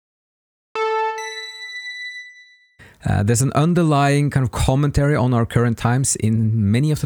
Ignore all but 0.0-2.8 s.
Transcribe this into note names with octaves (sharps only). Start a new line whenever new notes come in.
A4
B6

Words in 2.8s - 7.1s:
Uh, there's an underlying kind of commentary on our current times in many of the